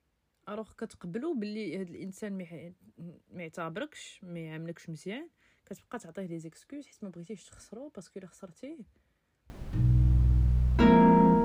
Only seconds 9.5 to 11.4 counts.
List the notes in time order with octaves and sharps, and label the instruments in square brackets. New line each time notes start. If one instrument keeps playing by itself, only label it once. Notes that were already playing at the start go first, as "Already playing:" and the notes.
[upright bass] B1 [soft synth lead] G#2
[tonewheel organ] F3 G#3 C4 [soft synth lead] A#3 [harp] E4 A#4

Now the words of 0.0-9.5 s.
Alors كتقبلوا باللي هاد الإنسان ما يعتبركش ما يعاملكش مزيان كتبقى تعطيه les excuses حيت ما بغيتيش تخسرو parce que إلا خسرتيه.